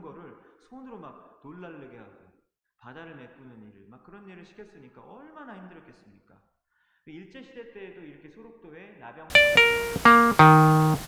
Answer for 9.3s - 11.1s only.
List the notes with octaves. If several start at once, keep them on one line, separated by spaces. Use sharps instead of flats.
D5
A#4
A#3
D#3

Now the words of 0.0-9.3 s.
거를 손으로 막 돌날르게 하고 바다를 메꾸는 일을 막 그런 일을 시켰으니까 얼마나 힘들었겠습니까? 일제 시대 때에도 이렇게 소록도에 나병